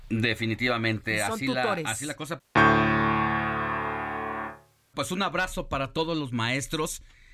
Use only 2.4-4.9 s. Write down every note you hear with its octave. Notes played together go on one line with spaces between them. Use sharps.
D2 A2 C#6 G6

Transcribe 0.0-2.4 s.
Definitivamente, así la, así la cosa.